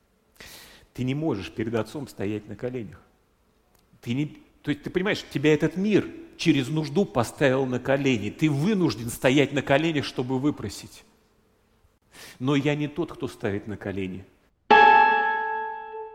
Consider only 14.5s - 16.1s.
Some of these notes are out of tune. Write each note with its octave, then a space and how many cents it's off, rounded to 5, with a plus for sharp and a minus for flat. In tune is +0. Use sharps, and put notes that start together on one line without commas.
A4 +0 G#5 +0